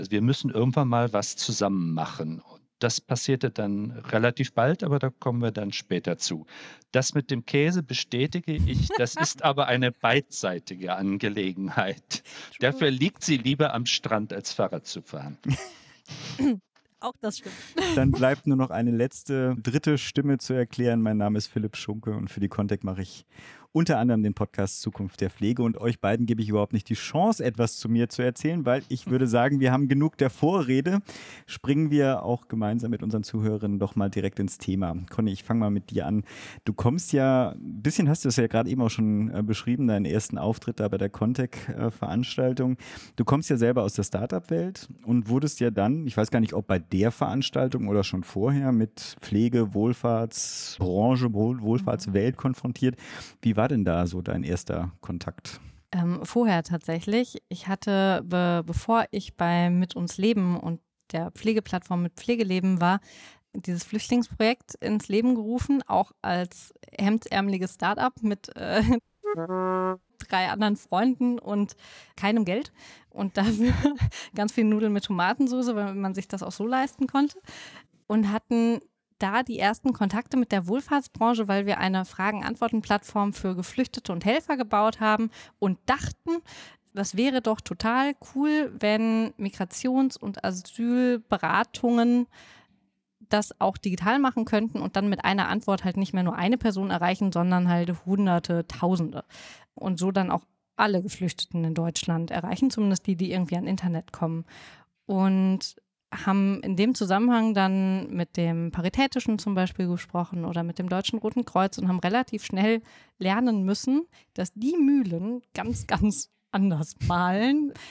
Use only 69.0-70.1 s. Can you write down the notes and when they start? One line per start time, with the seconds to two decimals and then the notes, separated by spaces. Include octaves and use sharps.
69.24 G#4
69.36 E3
69.48 F#3